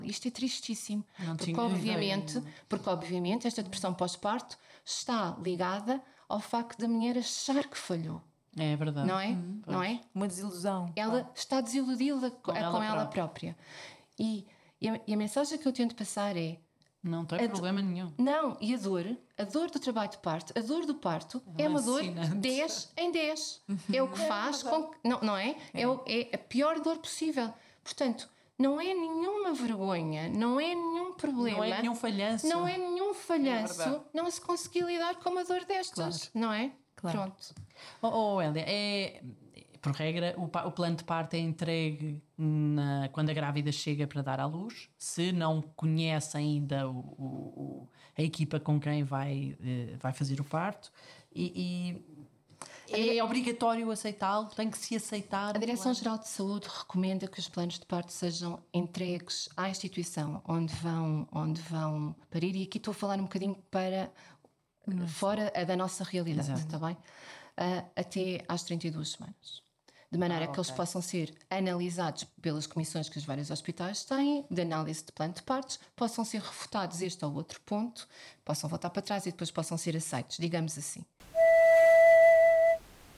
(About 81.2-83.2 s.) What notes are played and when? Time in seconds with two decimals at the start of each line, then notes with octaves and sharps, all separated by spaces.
81.35 E5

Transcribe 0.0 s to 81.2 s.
Isto é tristíssimo, Não porque obviamente, ideia. porque obviamente esta depressão pós-parto está ligada ao facto da mulher achar que falhou, É verdade. não é? não é? Uma desilusão. Ela está desiludida com, ela com ela própria. própria. E, e, a, e a mensagem que eu tento passar é: Não tem problema nenhum. não, e a dor, a dor do trabalho de parto, a dor do parto é uma dor Alucinante. 10 em 10. É o que faz com que. Não, não é? É, o- é a pior dor possível. Portanto, não é nenhuma vergonha, não é nenhum problema. Não é nenhum falhanço. Não é nenhum falhanço verdade. não se conseguir lidar com uma dor destas, não é? Claro. Pronto. Oh, oh Hélia, é, por regra, o, o plano de parto é entregue na- quando a grávida chega para dar à luz. Se não conhece ainda o- o- a equipa com quem vai, eh, vai fazer o parto, e, e é obrigatório aceitá-lo, tem que se aceitar. A Direção-Geral de Saúde recomenda que os planos de parto sejam entregues à instituição onde vão, onde vão parir, e aqui estou a falar um bocadinho para fora da nossa realidade, Exato. está bem? Ah, até às 32 semanas. De maneira Ah, que eles possam ser analisados pelas comissões que os vários hospitais têm, de análise de plano de partos, possam ser refutados este ou outro ponto, possam voltar para trás e depois possam ser aceitos, digamos assim.